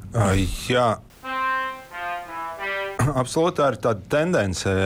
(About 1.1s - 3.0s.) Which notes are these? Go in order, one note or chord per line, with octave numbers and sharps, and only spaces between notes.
C4
F3
E3
G3